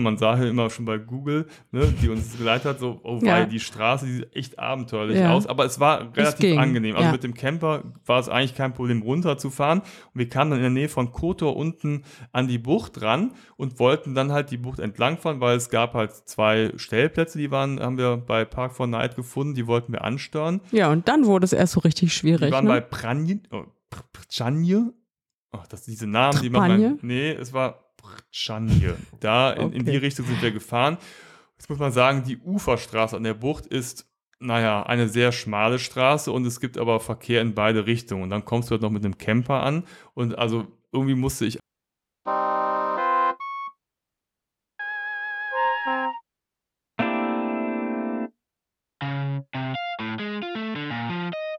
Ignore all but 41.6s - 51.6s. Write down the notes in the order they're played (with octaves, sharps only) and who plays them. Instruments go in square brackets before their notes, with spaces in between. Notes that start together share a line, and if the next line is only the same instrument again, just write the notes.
[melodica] G3 C4 D#4
C4 F4 B4 C5
C#6
[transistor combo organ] G#5
[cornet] C5 [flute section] A#5
[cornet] C4
[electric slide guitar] A3 A#3 C4 D4 E4 G4
[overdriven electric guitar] C#3
C3
F5
A2
G#3
F4
A3
D3
A#2
F3
D#5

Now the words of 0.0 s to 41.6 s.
Man sah ja immer schon bei Google, ne, die uns geleitet hat, so, oh ja. weil die Straße, die sieht echt abenteuerlich ja. aus, aber es war relativ angenehm. Also ja. mit dem Camper war es eigentlich kein Problem runterzufahren und wir kamen dann in der Nähe von Kotor unten an die Bucht ran und wollten dann halt die Bucht entlangfahren, weil es gab halt zwei Stellplätze, die waren, haben wir bei Park for Night gefunden, die wollten wir ansteuern. Ja, und dann wurde es erst so richtig schwierig. Wir waren ne? bei Pranje, oh, Pranje. Ach, das diese Namen, die man beim, Nee, es war Pranje. Da in, okay. in die Richtung sind wir gefahren. Jetzt muss man sagen, die Uferstraße an der Bucht ist naja, eine sehr schmale Straße und es gibt aber Verkehr in beide Richtungen. Und dann kommst du halt noch mit einem Camper an und also irgendwie musste ich